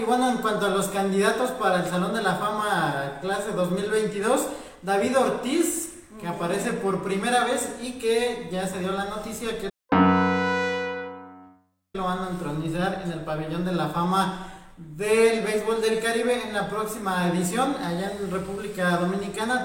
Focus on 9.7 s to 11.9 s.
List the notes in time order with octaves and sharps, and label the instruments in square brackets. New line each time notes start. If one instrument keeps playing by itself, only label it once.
[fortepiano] F#2 [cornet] B4